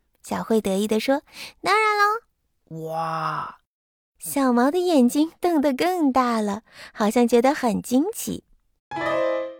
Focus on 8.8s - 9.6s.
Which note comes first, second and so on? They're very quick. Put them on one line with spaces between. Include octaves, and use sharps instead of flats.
G#5 E4 D5 D#5 C5